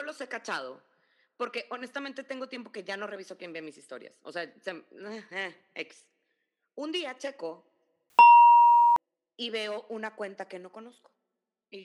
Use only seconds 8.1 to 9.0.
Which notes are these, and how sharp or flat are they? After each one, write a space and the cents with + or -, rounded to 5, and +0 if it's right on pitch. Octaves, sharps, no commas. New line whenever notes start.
A#5 +30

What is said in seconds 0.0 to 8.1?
los he cachado, porque honestamente tengo tiempo que ya no reviso quién ve mis historias. O sea, se- eh, ex. Un día checo